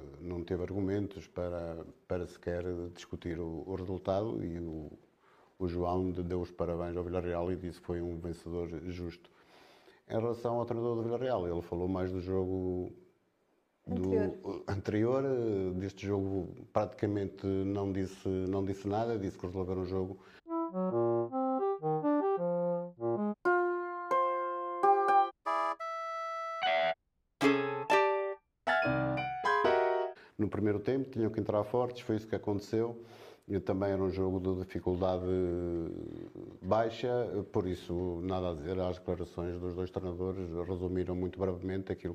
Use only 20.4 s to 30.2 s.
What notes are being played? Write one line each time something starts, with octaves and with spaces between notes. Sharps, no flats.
E4
F#3
A#2
C4
G4
D#3
D4
G4
F3
A#2
G#3
F4
C5
G4
G5
E4 G#4 D5
E5
E5 F#5
C3 C#4 E4 G#4 A4
G4 D5 A5
E5 F#5 G#5 F6 G#6 A6
C2 D#3 D5 D#7
F#5 D7
G#4 F5 B5 C6 G6 G#6
F#4 G4 A#4 D#5 E5 F#5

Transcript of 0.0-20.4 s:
não teve argumentos para, para sequer discutir o, o resultado e o, o João deu os parabéns ao Villarreal e disse que foi um vencedor justo. Em relação ao treinador do Villarreal, ele falou mais do jogo do anterior. Deste jogo praticamente não disse, não disse nada, disse que resolveram o jogo